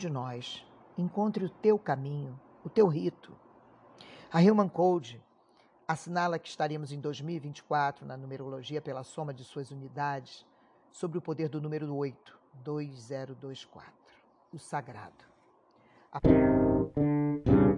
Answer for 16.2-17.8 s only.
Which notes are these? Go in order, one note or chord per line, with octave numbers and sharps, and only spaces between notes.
G#1 F#2 C3 D#3
D3
D#1 C2 G2 C#3